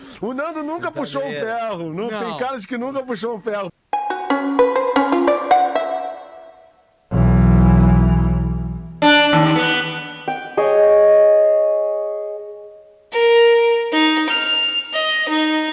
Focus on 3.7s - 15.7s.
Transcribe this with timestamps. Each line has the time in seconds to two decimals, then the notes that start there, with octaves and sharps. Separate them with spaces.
3.93 G#5
4.10 F#4
4.30 C#4
4.59 B4
4.76 C5
4.96 C#4
5.12 F4
5.27 D5
5.51 F#5
5.75 E5
7.11 B1 E3
9.02 D4
9.33 D#2
9.56 B3
10.28 G5
10.57 G#4 C#5 D#5
13.13 A#4
13.92 D#4
14.29 F6
14.93 D#5
15.28 D#4